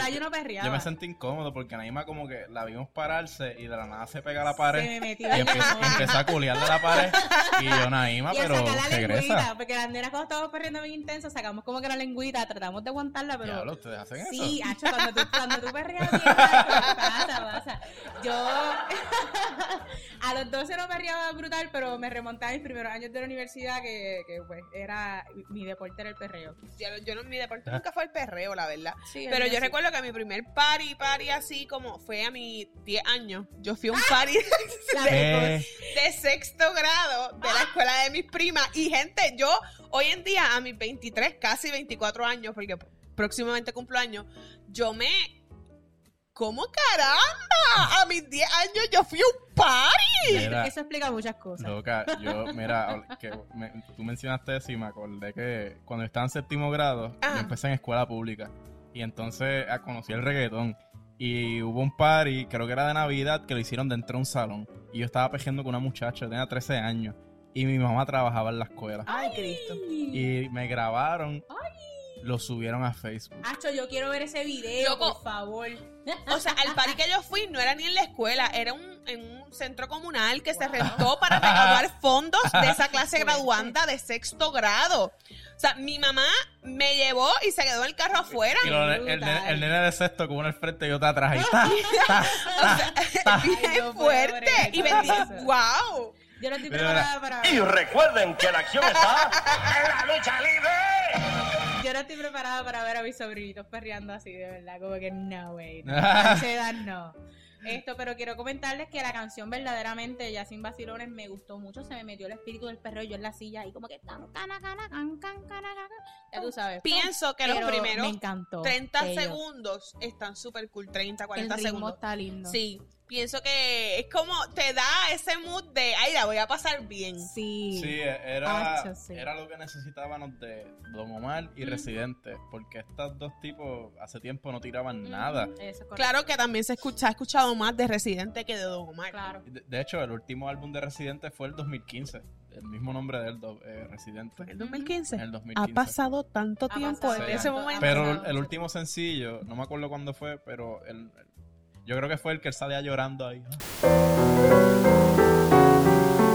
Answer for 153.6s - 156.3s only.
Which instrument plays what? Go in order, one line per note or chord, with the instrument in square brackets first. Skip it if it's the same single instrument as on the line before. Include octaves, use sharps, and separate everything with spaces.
[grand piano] E2 C5 D5
B2
B4
C5
G3 B4 C#5
E2 A#4 C5
E2 G4 A4
C#3 F#4 G#4
F#3 G4
A3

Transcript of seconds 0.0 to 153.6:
escuela yo no perreaba. Yo me sentí incómodo porque Naima como que la vimos pararse y de la nada se pega a la pared Se me metió y empezó a culiar de la pared y yo Naima, y pero regresa. Porque las nenas cuando estábamos perdiendo bien intenso, sacamos como que la lengüita, tratamos de aguantarla, pero... Diablo, ¿ustedes hacen eso? Sí, Hacho, cuando tú, cuando tú perreas bien, pasa, pasa. Yo a los 12 no perreaba brutal, pero me remontaba a mis primeros años de la universidad, que, que pues era, mi deporte era el perreo. Yo, yo no, mi deporte nunca fue el perreo, la verdad. Sí, Pero yo sí. recuerdo que mi primer party, party así como fue a mis 10 años. Yo fui a un party La ¿Qué? de sexto grado de la escuela de mis primas. Y gente, yo hoy en día a mis 23, casi 24 años, porque próximamente cumplo años, yo me... ¿Cómo caramba? A mis 10 años yo fui a un party. Mira, Eso explica muchas cosas. loca, yo, mira, que me- tú mencionaste eso y me acordé que cuando estaba en séptimo grado, Ajá. yo empecé en escuela pública y entonces ah, conocí el reggaetón y hubo un party, creo que era de Navidad, que lo hicieron dentro de un salón y yo estaba pejeando con una muchacha, tenía 13 años y mi mamá trabajaba en la escuela Ay, Cristo. y me grabaron, lo subieron a Facebook. Hacho, yo quiero ver ese video, Loco. por favor. O sea, al party que yo fui no era ni en la escuela, era un, en un centro comunal que se rentó para recaudar fondos de esa clase Fuerte. graduanda de sexto grado. O sea, mi mamá me llevó y se quedó en el carro afuera. Y lo- el, el nene- el nene de sexto con uno al frente y otro atrás. Ahí está. Bien Ay, no puedo fuerte. creer Y vendí, wow. Yo no estoy preparada para... Y recuerden que la acción está en la lucha libre. yo no estoy preparada para ver a mis sobrinitos perreando así, de verdad. Como que no, güey. No, edad no. Esto, pero quiero comentarles que la canción verdaderamente, ya sin vacilones, me gustó mucho. Se me metió el espíritu del perreo yo en la silla y como que cana, cana, cana, can, can, cana, cana. Ya tú sabes. Pienso que los primeros me encantó 30 ellos. segundos están súper cool. 30, El 40 ritmo segundos. está lindo. Sí, pienso que es como te da ese mood de, ay, la voy a pasar bien. Sí. Sí, era, Hacho, sí. era lo que necesitábamos de Don Omar y. Residente, porque estos dos tipos hace tiempo no tiraban nada. Eso es. Claro que también se escucha, ha escuchado más de Residente que de Don Omar. Claro. De, de hecho, el último álbum de Residente fue el 2015, el mismo nombre de él, do- eh, Residente. ¿En el 2015? En el Ha 2015. pasado tanto Ha tiempo pasado desde Sí. ese momento. ha Pero el mucho último sencillo, no me acuerdo cuándo fue, pero el, el- yo creo que fue el que él salía llorando ahí.